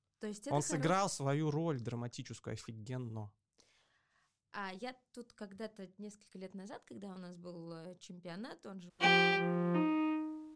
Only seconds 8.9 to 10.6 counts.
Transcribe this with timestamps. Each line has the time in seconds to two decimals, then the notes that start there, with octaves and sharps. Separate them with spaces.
9.01 F3 G4
9.38 F3
9.75 D#4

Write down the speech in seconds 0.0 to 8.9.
То есть он сыграл свою роль драматическую офигенно. А я тут когда-то несколько лет назад, когда у нас был э, чемпионат, он же